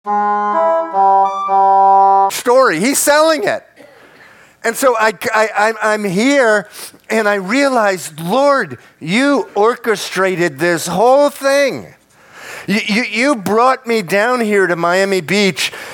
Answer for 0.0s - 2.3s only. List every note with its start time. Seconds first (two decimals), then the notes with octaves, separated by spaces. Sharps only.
0.06 G#3
0.53 E4
0.93 G3
1.25 D6
1.48 G3